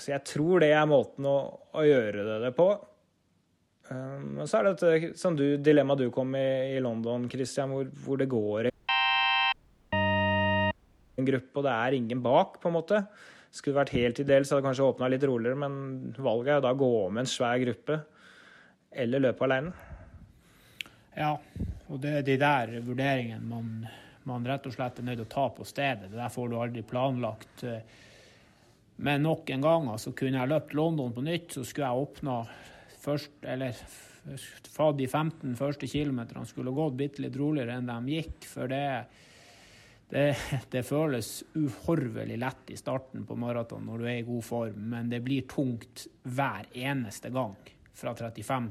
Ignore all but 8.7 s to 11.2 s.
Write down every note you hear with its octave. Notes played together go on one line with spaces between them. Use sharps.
G5 A#5 C6 E6 G6
G2 D#5 A#5